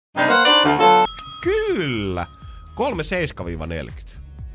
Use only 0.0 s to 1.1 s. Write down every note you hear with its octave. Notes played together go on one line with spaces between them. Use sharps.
G2 C3 G3 D#4
A#3 B3 B4 C5 F5 F#5
D4 D#4 F#4 B4 C5 D5
D2
D3 F#3 B3 F4 F#4 A4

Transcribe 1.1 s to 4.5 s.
Kyllä. 37-40.